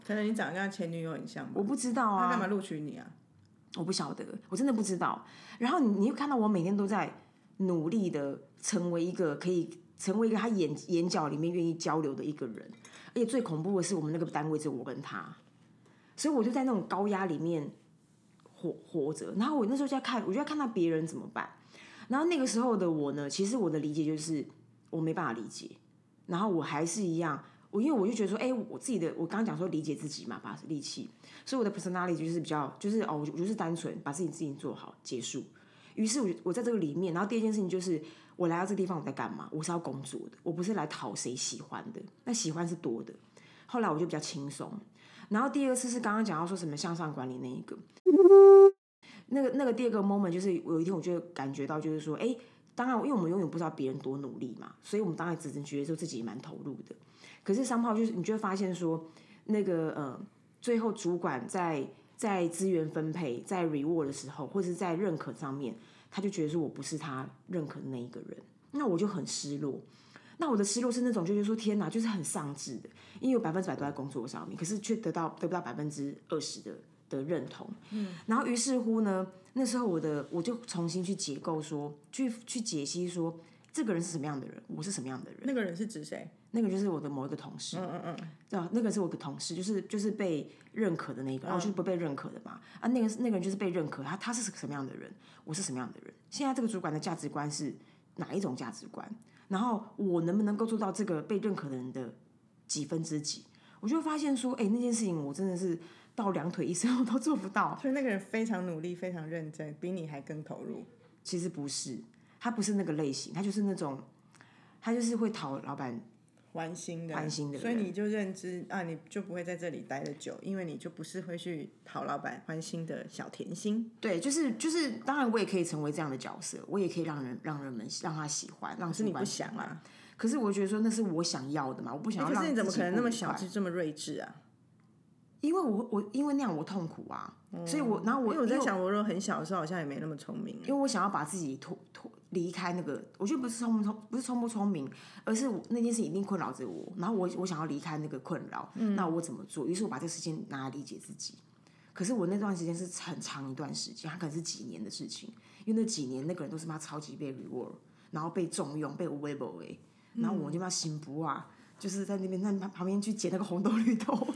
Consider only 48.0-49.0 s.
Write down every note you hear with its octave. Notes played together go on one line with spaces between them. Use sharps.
F#4
D4
G4
F4
G4